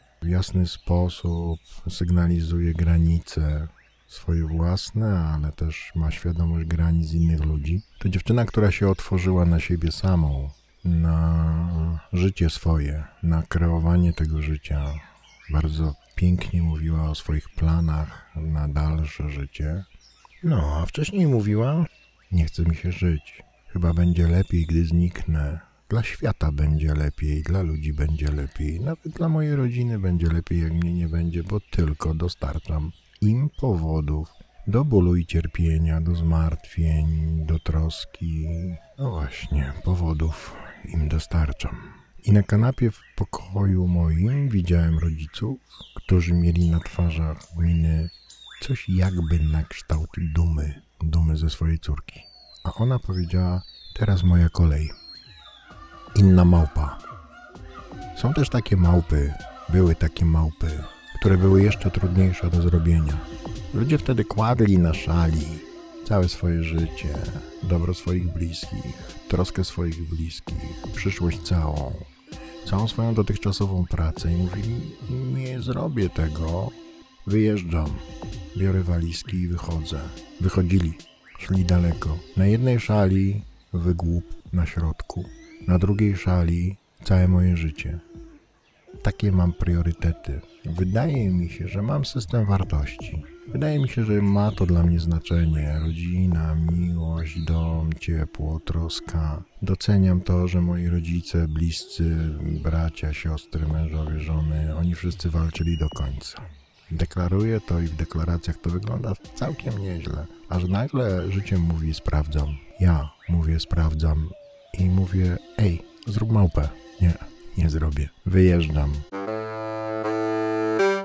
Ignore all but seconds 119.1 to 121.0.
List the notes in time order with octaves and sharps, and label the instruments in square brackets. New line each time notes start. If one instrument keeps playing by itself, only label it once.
[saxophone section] G2
A2
A2
G3